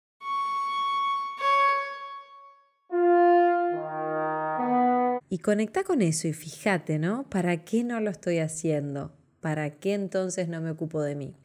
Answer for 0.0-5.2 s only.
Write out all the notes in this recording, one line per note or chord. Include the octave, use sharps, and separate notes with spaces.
C#6
C#5
F4
D#3
B3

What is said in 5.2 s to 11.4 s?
Y conecta con eso y fíjate, ¿no? ¿Para qué no lo estoy haciendo? ¿Para qué entonces no me ocupo de mí?